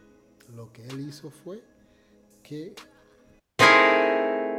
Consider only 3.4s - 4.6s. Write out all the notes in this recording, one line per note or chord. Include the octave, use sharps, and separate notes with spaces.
A3 C4 D#4 E4 G#4 A#4